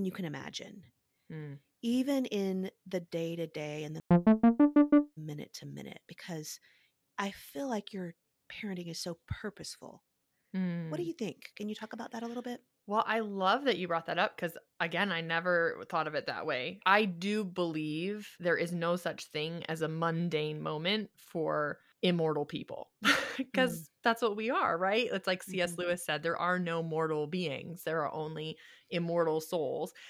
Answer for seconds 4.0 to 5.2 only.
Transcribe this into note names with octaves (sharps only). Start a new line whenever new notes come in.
F3
A3
A#3
D4
D4
D4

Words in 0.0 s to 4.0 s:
you can imagine, Mm. even in the day to day and the